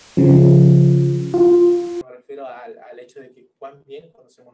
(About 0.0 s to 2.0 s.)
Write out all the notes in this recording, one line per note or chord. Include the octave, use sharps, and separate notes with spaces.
C#3 F3
F4